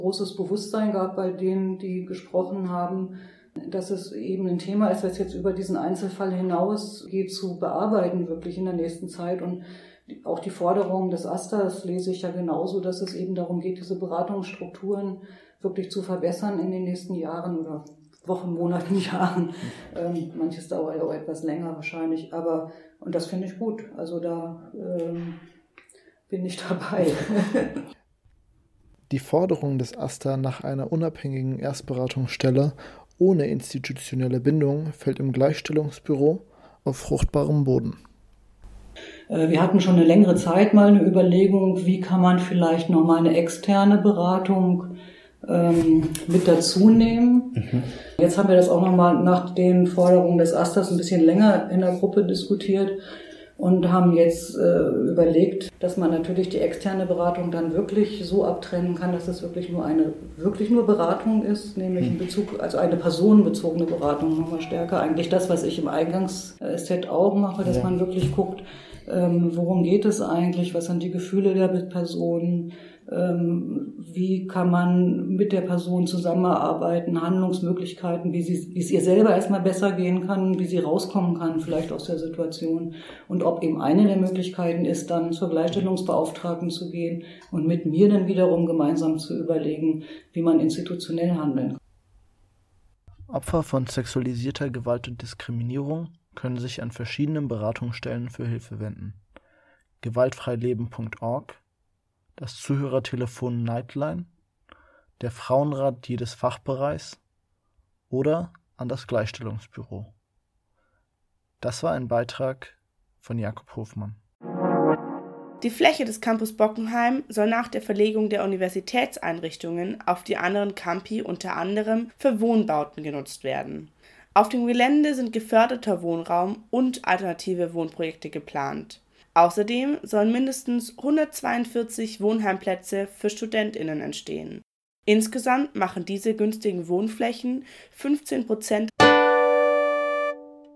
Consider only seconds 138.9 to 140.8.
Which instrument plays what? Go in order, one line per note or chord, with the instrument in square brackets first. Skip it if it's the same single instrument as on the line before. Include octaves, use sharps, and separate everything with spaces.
[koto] D4 [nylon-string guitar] B4 F#5 [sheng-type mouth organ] D5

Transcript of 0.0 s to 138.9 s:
großes Bewusstsein gab bei denen, die gesprochen haben, dass es eben ein Thema ist, das jetzt über diesen Einzelfall hinaus geht zu bearbeiten, wirklich in der nächsten Zeit. Und auch die Forderungen des Asters lese ich ja genauso, dass es eben darum geht, diese Beratungsstrukturen wirklich zu verbessern in den nächsten Jahren oder Wochen, Monaten, Jahren. Ähm, manches dauert ja auch etwas länger wahrscheinlich, aber und das finde ich gut. Also da ähm, bin ich dabei. Die Forderung des AStA nach einer unabhängigen Erstberatungsstelle ohne institutionelle Bindung fällt im Gleichstellungsbüro auf fruchtbarem Boden. Äh, wir hatten schon eine längere Zeit mal eine Überlegung, wie kann man vielleicht nochmal eine externe Beratung ähm, mit dazu nehmen. Mhm. Jetzt haben wir das auch nochmal nach den Forderungen des Asters ein bisschen länger in der Gruppe diskutiert. Und haben jetzt äh, überlegt, dass man natürlich die externe Beratung dann wirklich so abtrennen kann, dass es wirklich nur eine wirklich nur Beratung ist, nämlich in hm. Bezug, also eine personenbezogene Beratung nochmal stärker. Eigentlich das, was ich im Eingangsset auch mache, dass ja. man wirklich guckt, ähm, worum geht es eigentlich, was sind die Gefühle der Person, ähm, wie kann man mit der Person zusammenarbeiten, Handlungsmöglichkeiten, wie, sie, wie es ihr selber erstmal besser gehen kann, wie sie rauskommen kann vielleicht aus der Situation und ob eben eine der Möglichkeiten ist, dann zur Gleichstellungsbeauftragten zu gehen und mit mir dann wiederum gemeinsam zu überlegen, wie man institutionell handeln kann. Opfer von sexualisierter Gewalt und Diskriminierung können sich an verschiedenen Beratungsstellen für Hilfe wenden. Gewaltfreileben.org das Zuhörertelefon Nightline, der Frauenrat jedes Fachbereichs oder an das Gleichstellungsbüro. Das war ein Beitrag von Jakob Hofmann. Die Fläche des Campus Bockenheim soll nach der Verlegung der Universitätseinrichtungen auf die anderen Campi unter anderem für Wohnbauten genutzt werden. Auf dem Gelände sind geförderter Wohnraum und alternative Wohnprojekte geplant. Außerdem sollen mindestens 142 Wohnheimplätze für Studentinnen entstehen. Insgesamt machen diese günstigen Wohnflächen 15 Prozent